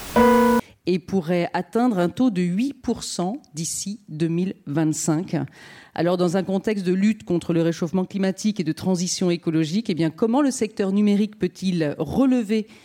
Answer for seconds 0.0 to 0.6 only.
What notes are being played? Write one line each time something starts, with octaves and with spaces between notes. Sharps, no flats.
A#3 B4